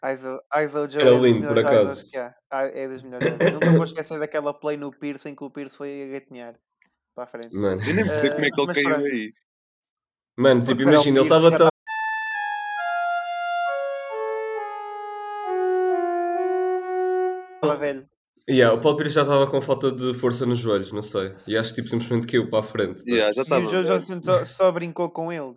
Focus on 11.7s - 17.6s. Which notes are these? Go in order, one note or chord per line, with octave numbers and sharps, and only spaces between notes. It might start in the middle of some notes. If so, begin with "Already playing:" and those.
A5
G#5
F5
F5
C#5
A4
G#4
F#4
F4
F#4
F#4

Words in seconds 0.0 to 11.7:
Iso, Iso Joe Era é lindo, por melhores acaso. Ah, É dos melhores jogadores. Nunca vou esquecer daquela play no Pierce em que o Pierce foi a gatinhar para a frente. Mano, Eu nem sei como é que ele caiu pronto. aí. Mano tipo, imagina, ele estava tão...